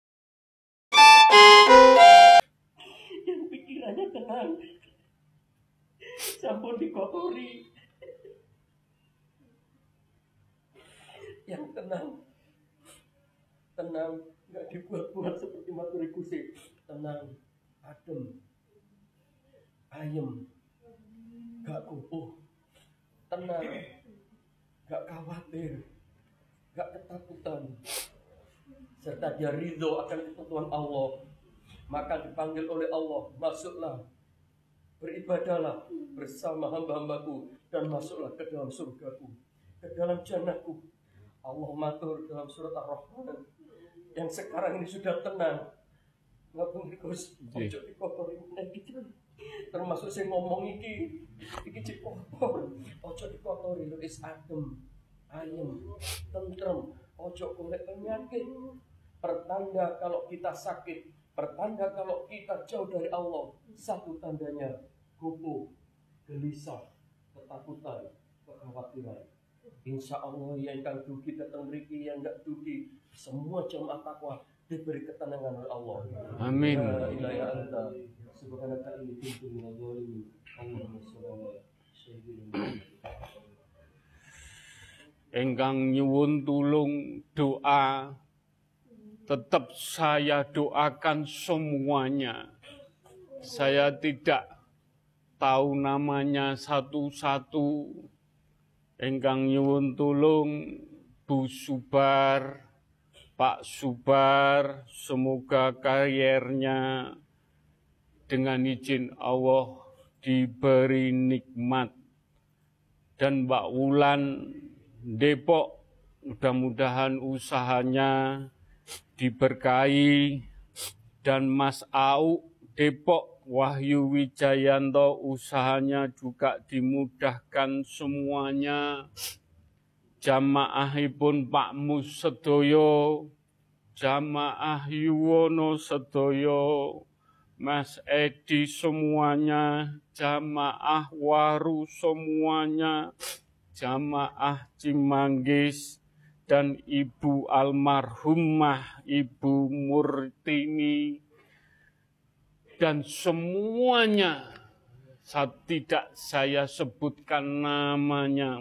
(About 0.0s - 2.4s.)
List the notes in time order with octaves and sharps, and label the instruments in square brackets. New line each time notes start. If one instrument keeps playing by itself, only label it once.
[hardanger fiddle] A5 D6
G#4 C6
C4 B4
F5 G5